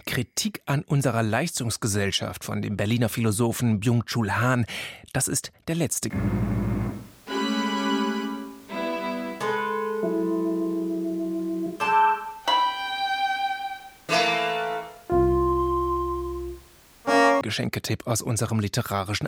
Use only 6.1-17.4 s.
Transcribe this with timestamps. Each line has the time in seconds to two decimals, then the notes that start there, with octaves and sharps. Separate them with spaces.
6.13 A#1 G#2 B2 G3
7.28 G#3 A3 C#4 G4 B5 F#6
8.68 G3 B3 E4
9.41 G#3 A4 B4
10.03 F#3 E4
11.80 G#3 A5 D6 E6 G6
12.48 G5 B5
14.09 E3 A3 A#3
15.10 C2 F4 C6
17.07 A#3 C#4 E5 C#6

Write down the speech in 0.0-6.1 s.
Kritik an unserer Leistungsgesellschaft von dem Berliner Philosophen Byung-Chul Han, das ist der letzte